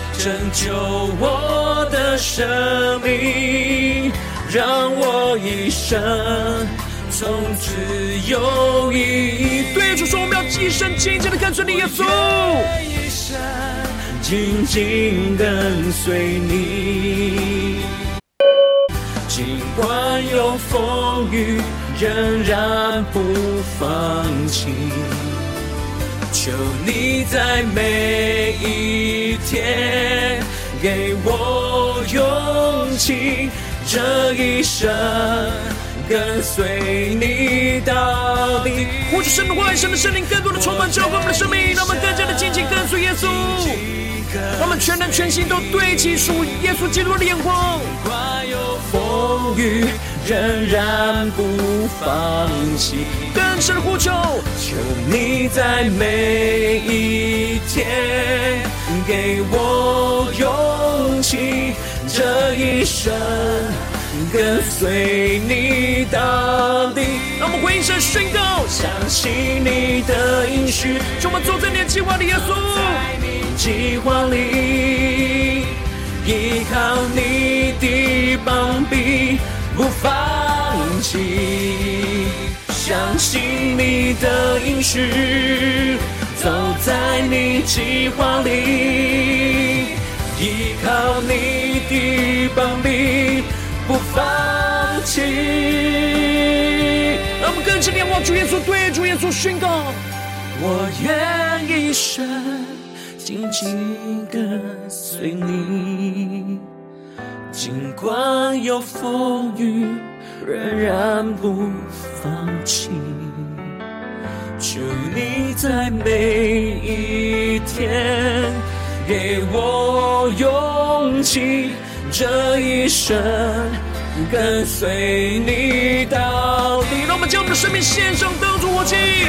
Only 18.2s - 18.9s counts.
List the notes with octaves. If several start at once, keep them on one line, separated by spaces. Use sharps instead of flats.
C#5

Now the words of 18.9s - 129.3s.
尽管有风雨，仍然不放弃。求你在每一天给我勇气，这一生跟随你到底。呼求神的话语，神的圣灵更多的充满浇灌我们的生命，让我们更加的紧紧跟随耶稣，让我们全人全心都对齐属耶稣基督的眼光。管有风雨，仍然不放弃。更深的呼求，求你在每一天给我勇气，这一生跟随你到底。让我们回应声宣告，相信你的应许，就我们走在你的计划里，耶稣，在你计划里，依靠你的膀臂。不放弃，相信你的应许，走在你计划里，依靠你的帮臂，不放弃。让我们更深仰望主耶稣，对主耶稣宣告：我愿一生紧紧跟随你。尽管有风雨，仍然不放弃。求你在每一天给我勇气，这一生跟随你到底。让我们将我们的生命献上，当作活祭，